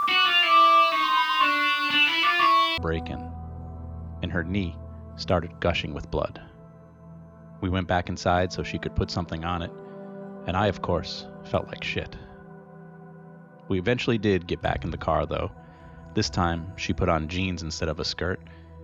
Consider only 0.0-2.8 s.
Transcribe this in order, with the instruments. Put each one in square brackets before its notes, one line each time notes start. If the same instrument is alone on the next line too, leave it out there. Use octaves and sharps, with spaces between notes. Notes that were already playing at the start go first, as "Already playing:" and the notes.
Already playing: [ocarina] D6
[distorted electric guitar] F#4
F4
E4
[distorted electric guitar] D#4 [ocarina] C#6
[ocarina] C6
B5
C6
[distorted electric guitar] D4 [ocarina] C#6
[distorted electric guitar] D4
E4
[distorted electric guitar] F4 [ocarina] D6
[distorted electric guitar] E4 [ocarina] C#6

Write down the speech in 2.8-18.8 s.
break in, and her knee started gushing with blood. We went back inside so she could put something on it, and I, of course, felt like shit. We eventually did get back in the car, though, this time, she put on jeans instead of a skirt,